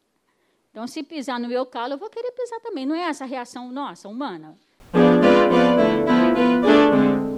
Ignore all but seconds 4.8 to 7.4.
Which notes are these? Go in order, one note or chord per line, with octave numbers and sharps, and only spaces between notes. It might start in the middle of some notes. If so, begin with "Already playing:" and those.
F3 B3 D4 G#4 D5
G#3 C4 F4 B4 D5
F3 B3 F4 B4 D5
D3 A3 E4
F3 B3 E4
B3 F4 B4
A3 D4 G#4 D5
D3 G#3 C4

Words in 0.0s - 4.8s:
Então, se pisar no meu calo, eu vou querer pisar também. Não é essa a reação nossa, humana.